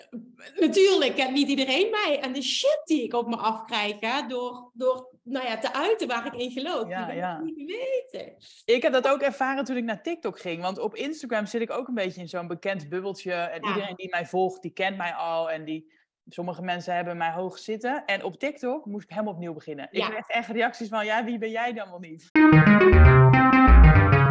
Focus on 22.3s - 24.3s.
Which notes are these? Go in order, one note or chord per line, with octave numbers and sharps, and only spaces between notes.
D#4
D#3
G#3
F#4
D#2
C3
C4
C4
A#1
D#3
G2
C#3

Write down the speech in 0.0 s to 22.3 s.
natuurlijk kent niet iedereen mij. En de shit die ik op me afkrijg, hè, door, door nou ja, te uiten waar ik in geloof, ja, die ja. ik niet weten. Ik heb dat ook ervaren toen ik naar TikTok ging. Want op Instagram zit ik ook een beetje in zo'n bekend bubbeltje. En iedereen die mij volgt, die kent mij al. En die, sommige mensen hebben mij hoog zitten. En op TikTok moest ik helemaal opnieuw beginnen. Ik kreeg echt reacties van, ja, wie ben jij dan wel niet?